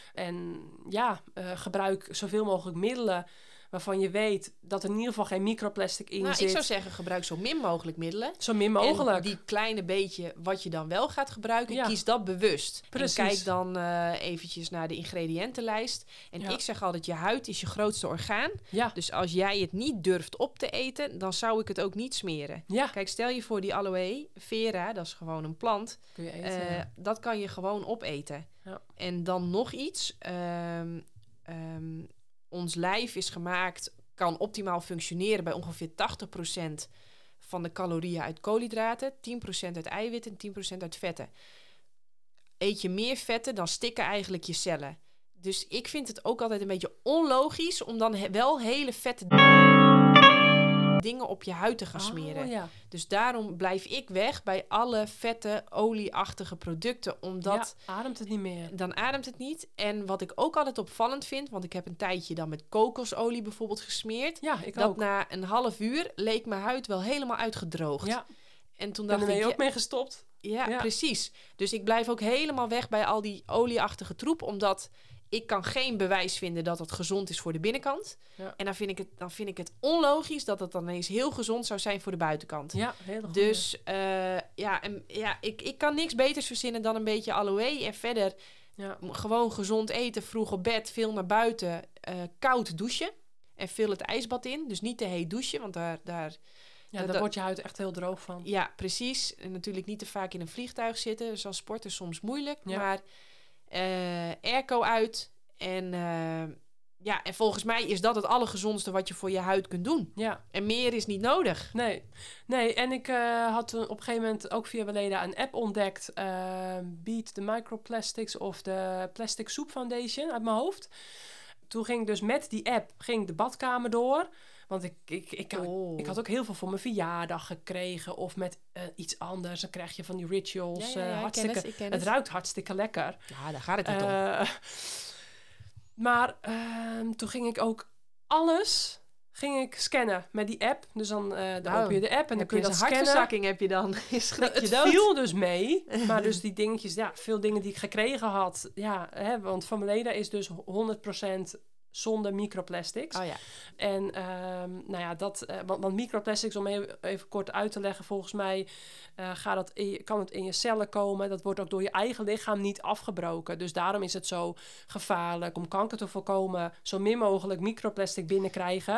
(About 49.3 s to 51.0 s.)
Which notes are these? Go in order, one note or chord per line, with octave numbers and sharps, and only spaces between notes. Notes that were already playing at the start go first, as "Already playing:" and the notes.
Already playing: D3 G3 C4
C#5
D5
C#5
D5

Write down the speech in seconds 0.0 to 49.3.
En ja, uh, gebruik zoveel mogelijk middelen waarvan je weet dat er in ieder geval geen microplastic in nou, zit. Ik zou zeggen, gebruik zo min mogelijk middelen. Zo min mogelijk. En die kleine beetje wat je dan wel gaat gebruiken, ja. kies dat bewust. Precies. En kijk dan uh, eventjes naar de ingrediëntenlijst. En ja. ik zeg altijd, je huid is je grootste orgaan. Ja. Dus als jij het niet durft op te eten, dan zou ik het ook niet smeren. Ja. Kijk, stel je voor die aloe vera, dat is gewoon een plant. Kun je eten, uh, dat kan je gewoon opeten. Ja. En dan nog iets. Um, um, ons lijf is gemaakt, kan optimaal functioneren bij ongeveer 80% van de calorieën uit koolhydraten, 10% uit eiwitten en 10% uit vetten. Eet je meer vetten, dan stikken eigenlijk je cellen. Dus ik vind het ook altijd een beetje onlogisch om dan he wel hele vette